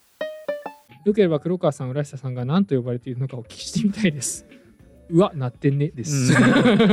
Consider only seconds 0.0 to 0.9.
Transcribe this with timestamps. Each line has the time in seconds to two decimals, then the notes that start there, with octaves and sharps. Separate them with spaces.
0.21 D#5
0.48 D5
0.66 A5